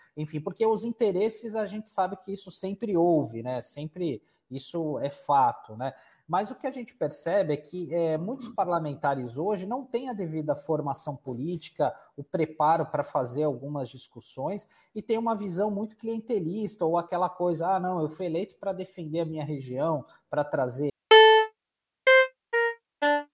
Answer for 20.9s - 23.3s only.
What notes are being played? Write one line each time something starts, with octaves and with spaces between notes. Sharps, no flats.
A4
C5
A#4
D4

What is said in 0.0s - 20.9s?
enfim, porque os interesses a gente sabe que isso sempre houve, né? Sempre isso é fato, né? Mas o que a gente percebe é que é, muitos parlamentares hoje não têm a devida formação política, o preparo para fazer algumas discussões e tem uma visão muito clientelista ou aquela coisa, ah, não, eu fui eleito para defender a minha região, para trazer